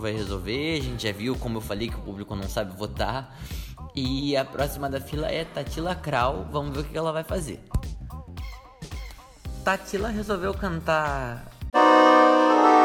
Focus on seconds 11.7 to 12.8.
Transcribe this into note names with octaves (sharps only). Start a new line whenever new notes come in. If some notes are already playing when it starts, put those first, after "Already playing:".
B3 D#4 F#4 C5 D5
A4
G#4
G4 A4